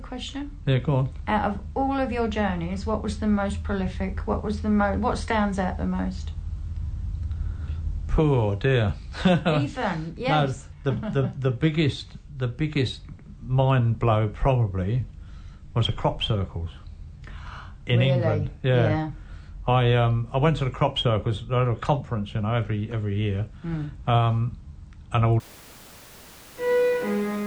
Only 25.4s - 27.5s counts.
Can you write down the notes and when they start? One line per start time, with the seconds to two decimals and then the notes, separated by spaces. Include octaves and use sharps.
26.60 B4
27.07 G#3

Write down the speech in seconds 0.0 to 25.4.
question? Yeah, go on. Out of all of your journeys, what was the most prolific? What was the most? What stands out the most? Poor dear. Ethan, yes. No, the, the the biggest the biggest mind blow probably was the crop circles in Really? England. Yeah. I um I went to the crop circles at a conference, you know, every every year, Mm. um, and all